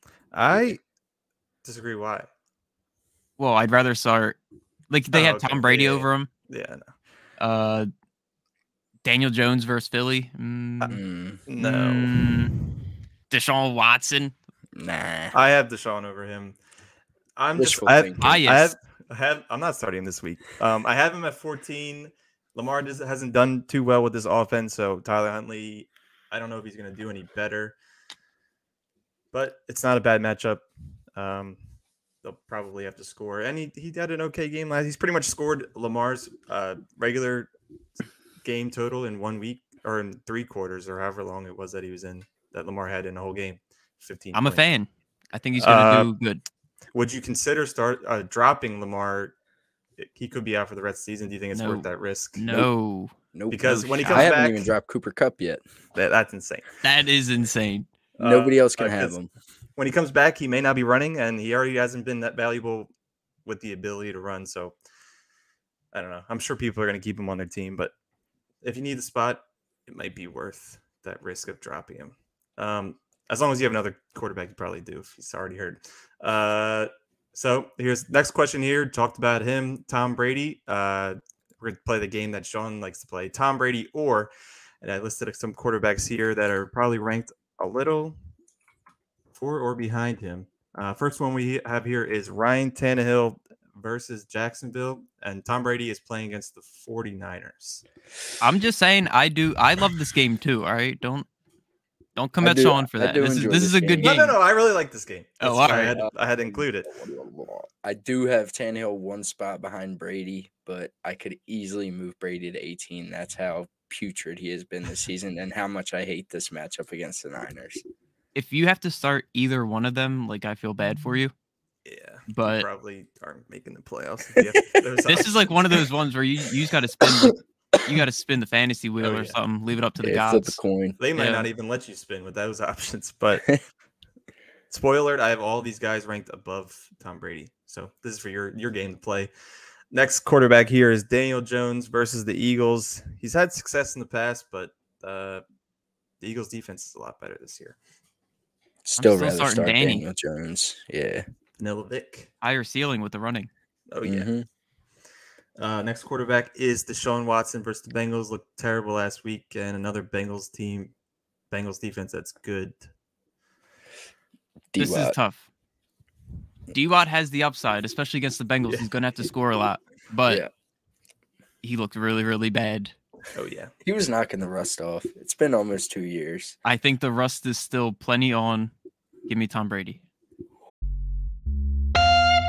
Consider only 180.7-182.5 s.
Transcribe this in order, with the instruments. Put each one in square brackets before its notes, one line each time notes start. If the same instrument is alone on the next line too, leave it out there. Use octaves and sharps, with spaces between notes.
[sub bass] F#1
C#2
[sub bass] E2 [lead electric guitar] F5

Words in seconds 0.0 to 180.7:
I disagree. Why? Well, I'd rather start like they Oh, had okay. Tom Brady Yeah, yeah, over him. Yeah, no. Uh, Daniel Jones versus Philly. Mm, Mm, no. mm, Deshaun Watson. nah. I have Deshaun over him. I'm just. Wishful I have, thinking. Ah, I have. I have. I'm not starting this week. Um, I have him at 14. Lamar does, hasn't done too well with this offense, so Tyler Huntley. I don't know if he's going to do any better, but it's not a bad matchup. Um, they'll probably have to score, and he, he had an okay game last. He's pretty much scored Lamar's uh, regular game total in one week or in three quarters or however long it was that he was in that Lamar had in the whole game. 15. I'm a fan. I think he's gonna Uh, do good. Would you consider start uh, dropping Lamar? He could be out for the rest of the season. Do you think it's No. worth that risk? No, Nope. Because No when he shot. comes I haven't back, even dropped Cooper Kupp yet. that, that's insane. that is insane. Uh, Nobody else can uh, have 'cause him. When he comes back, he may not be running, and he already hasn't been that valuable with the ability to run. So I don't know. I'm sure people are going to keep him on their team, but if you need the spot, it might be worth that risk of dropping him. Um, as long as you have another quarterback, you probably do if he's already hurt. Uh, so here's next question here. Talked about him, Tom Brady. Uh, we're gonna play the game that Sean likes to play, Tom Brady or, and I listed some quarterbacks here that are probably ranked a little for or behind him. Uh, first one we have here is Ryan Tannehill versus Jacksonville, and Tom Brady is playing against the 49ers. I'm just saying, I do. I love this game too. All right, don't don't come at do- Sean for that. This is this this is a good game. game. No, no, no. I really like this game. Oh, That's why all I, had, I had to include it. I do have Tannehill one spot behind Brady, but I could easily move Brady to 18. That's how putrid he has been this season and how much I hate this matchup against the Niners. If you have to start either one of them, like I feel bad for you. Yeah, But probably aren't making the playoffs. if you have this is like one of those ones where you you just got to spin you got to spin the fantasy wheel Oh, or yeah. something. Leave it up to the Yeah, flip a gods. coin. They might Yeah. not even let you spin with those options. But spoiler alert, I have all these guys ranked above Tom Brady. So this is for your your game to play. Next quarterback here is Daniel Jones versus the Eagles. He's had success in the past, but uh, the Eagles defense is a lot better this year. Still, still rather starting start Danny. Daniel Jones. Yeah. Vanilla Vic. Higher ceiling with the running. Oh yeah. Mhm. Uh, next quarterback is Deshaun Watson versus the Bengals. Looked terrible last week, and another Bengals team, Bengals defense that's good. This is tough. D Watt has the upside, especially against the Bengals. Yeah. He's gonna have to score a lot, but Yeah. he looked really, really bad. Oh yeah. He was knocking the rust off. It's been almost two years I think the rust is still plenty on. Give me Tom Brady.